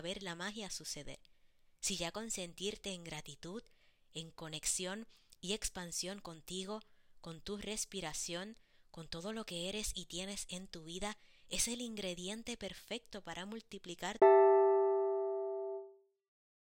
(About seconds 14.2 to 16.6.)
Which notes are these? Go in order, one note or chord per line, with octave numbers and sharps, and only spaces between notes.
G4 E5 A5